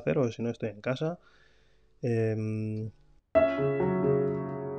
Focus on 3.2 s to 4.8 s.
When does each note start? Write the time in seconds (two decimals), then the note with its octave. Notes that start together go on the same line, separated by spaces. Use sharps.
3.35 C#4 E5
3.58 C#3
3.80 F#3
4.03 C#3